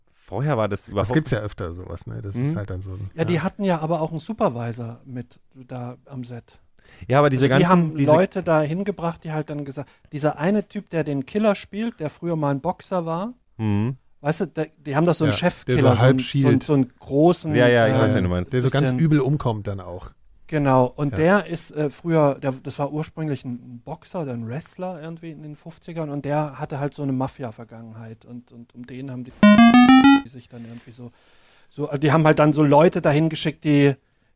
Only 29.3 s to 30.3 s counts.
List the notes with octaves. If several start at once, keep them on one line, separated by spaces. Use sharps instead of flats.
G#3
A#3
B3
C4
C#4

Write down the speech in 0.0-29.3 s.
Vorher war das überhaupt Das gibt's ja öfter sowas, ne? Das ist Mhm. halt dann so. ein- Ja, die hatten ja aber auch einen Supervisor mit da am Set. Ja, aber diese Also ganzen die haben diese, Leute da hingebracht, die halt dann gesagt, dieser eine Typ, der den Killer spielt, der früher mal ein Boxer war, Mhm. weißt du, der, die haben das so einen Ja, Chefkiller, der so so, so, einen, großen. Ja, ja, ich äh, weiß, wen du meinst. Der so ganz übel umkommt dann auch. Genau, und Ja. der ist äh, früher, der, das war ursprünglich ein Boxer oder ein Wrestler irgendwie in den 50ern und der hatte halt so eine Mafia-Vergangenheit und, und um den haben die